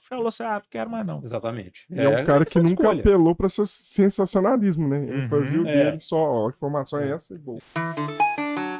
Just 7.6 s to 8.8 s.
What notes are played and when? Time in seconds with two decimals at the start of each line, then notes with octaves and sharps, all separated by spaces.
7.76 E3
7.97 D3
8.08 A4
8.20 G#5
8.38 D4
8.57 F#3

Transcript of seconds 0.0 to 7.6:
falou assim: ah, não quero mais não. Exatamente. E é, um cara que questão de nunca escolha. apelou pra esse sensacionalismo, né? Ele Uhum. fazia o É. dele só, ó, a informação é essa e boa.